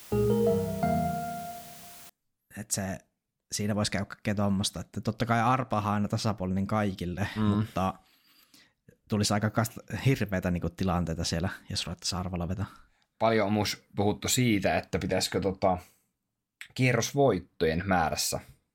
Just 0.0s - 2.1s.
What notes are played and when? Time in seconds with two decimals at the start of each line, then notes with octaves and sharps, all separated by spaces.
0.12 C2 A#2 G#3 G#4
0.30 A#4
0.47 G2 E3 G3 E5
0.82 E2 C#3 E3 G3 A#3 F5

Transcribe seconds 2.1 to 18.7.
Että se siinä voisi käydä kaikkea tuommoista. Että totta kai arpahan aina tasapuolinen kaikille, mm. mutta tulisi aika hirveitä niin tilanteita siellä, jos ruvettaisiin arvalla vetää. Paljon on myös puhuttu siitä, että pitäisikö tota, kierrosvoittojen määrässä,